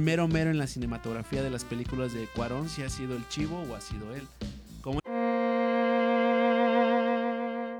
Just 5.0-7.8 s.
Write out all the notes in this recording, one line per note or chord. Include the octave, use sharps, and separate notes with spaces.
A#3 C5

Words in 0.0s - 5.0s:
mero mero en la cinematografía de las películas de Cuarón, si ha sido el chivo o ha sido él. Como